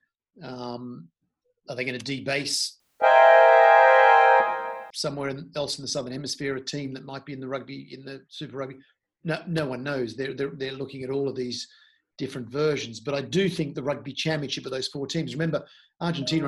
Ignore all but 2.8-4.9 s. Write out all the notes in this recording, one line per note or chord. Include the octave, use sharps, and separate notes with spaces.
A#4 C5 D#5 E5 G5 G#5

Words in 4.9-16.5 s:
somewhere else in the southern hemisphere a team that might be in the rugby in the Super Rugby? No, no one knows. They're, they're they're looking at all of these different versions. But I do think the rugby championship of those four teams. Remember, Argentina